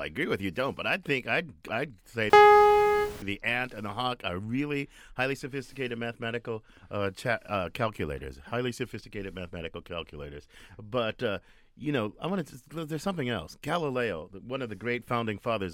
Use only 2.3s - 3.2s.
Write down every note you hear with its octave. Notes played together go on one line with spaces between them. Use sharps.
G#4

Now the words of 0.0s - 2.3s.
I agree with you, don't. But I think I'd, I'd say